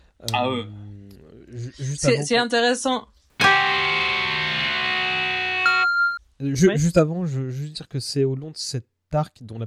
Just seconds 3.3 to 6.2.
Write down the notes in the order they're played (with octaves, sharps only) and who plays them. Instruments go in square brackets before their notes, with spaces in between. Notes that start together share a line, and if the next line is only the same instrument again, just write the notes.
[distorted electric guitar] F#4 C5 [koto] G4 G#5
[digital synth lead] F6